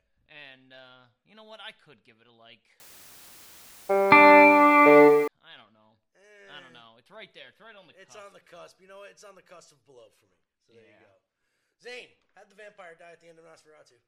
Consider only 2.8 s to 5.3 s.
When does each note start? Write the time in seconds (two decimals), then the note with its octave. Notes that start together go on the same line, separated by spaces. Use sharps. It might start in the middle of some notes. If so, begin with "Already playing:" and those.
3.90 G3
4.12 D4
4.86 D3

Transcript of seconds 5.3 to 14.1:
I don't know. I Eh. don't know. It's right there. It's right on the. it's cusp. on the cusp. You know what? It's on the cusp of below for me. So there you go. Zane, how'd the vampire die at the end of Nosferatu?